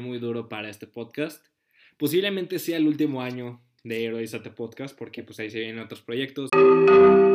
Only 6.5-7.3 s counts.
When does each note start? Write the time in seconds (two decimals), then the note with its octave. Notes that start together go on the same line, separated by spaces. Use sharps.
6.52 E3 C4 E4 G4
6.88 G3 C4 E4 G4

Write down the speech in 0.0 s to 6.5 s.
muy duro para este podcast. Posiblemente sea el último año de Heroizate Podcast porque pues ahí se vienen otros proyectos,